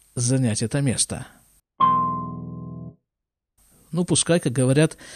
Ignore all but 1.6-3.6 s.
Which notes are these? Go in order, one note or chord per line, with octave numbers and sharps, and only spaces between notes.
B1 E2 C6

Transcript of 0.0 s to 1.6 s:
занять это место–